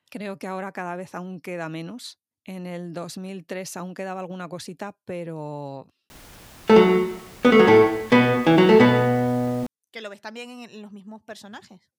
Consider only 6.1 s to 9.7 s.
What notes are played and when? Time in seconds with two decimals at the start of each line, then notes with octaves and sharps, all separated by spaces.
6.70 A3
6.76 F#3
7.45 B3
7.52 A3
7.59 F#3
7.67 A2 A3
8.12 B2 B3
8.47 E3
8.58 F#3
8.69 A3
8.80 B2 B3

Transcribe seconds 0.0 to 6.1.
Creo que ahora cada vez aún queda menos. En el 2003 aún quedaba alguna cosita, pero